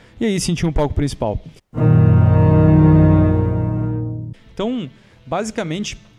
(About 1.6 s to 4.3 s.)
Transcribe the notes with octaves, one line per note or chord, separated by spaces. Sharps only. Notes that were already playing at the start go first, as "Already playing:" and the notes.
A#1 F#2 D#3